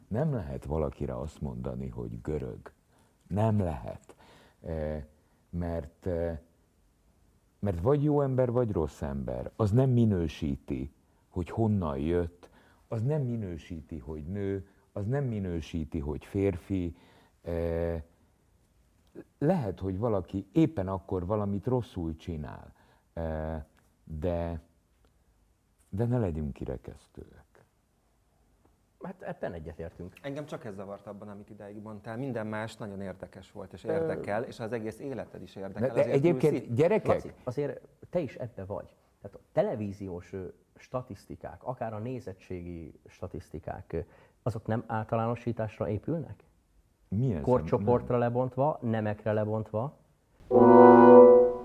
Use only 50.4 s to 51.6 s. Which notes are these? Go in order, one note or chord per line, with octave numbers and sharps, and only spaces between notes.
A#2 B3 F#4 A#4 B4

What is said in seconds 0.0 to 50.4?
Nem lehet valakire azt mondani, hogy görög. Nem lehet. Eh, Mert, eh, mert vagy jó ember, vagy rossz ember. Az nem minősíti, hogy honnan jött, az nem minősíti, hogy nő, az nem minősíti, hogy férfi. Eh, Lehet, hogy valaki éppen akkor valamit rosszul csinál, de, de ne legyünk kirekesztőek. Hát ebben egyetértünk. Engem csak ez zavart abban, amit idáig mondtál. Minden más nagyon érdekes volt, és érdekel, és az egész életed is érdekel. De, egyébként itt. gyerekek, Laci, azért te is ebbe vagy. Tehát a televíziós statisztikák, akár a nézettségi statisztikák, azok nem általánosításra épülnek? milyen Korcsoportra lebontva, nemekre lebontva,